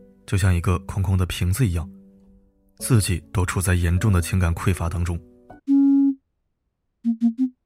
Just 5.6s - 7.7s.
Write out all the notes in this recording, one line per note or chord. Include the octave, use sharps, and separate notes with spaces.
C#4
A#3
A#3
C4